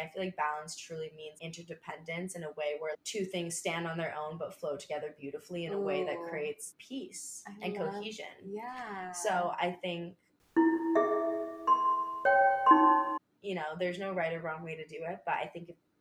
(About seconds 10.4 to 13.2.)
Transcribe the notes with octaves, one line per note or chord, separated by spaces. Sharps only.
E4
G#4 E5
C6
C#5 G5
D#4 C6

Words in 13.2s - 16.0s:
you know, there's no right or wrong way to do it, but I think if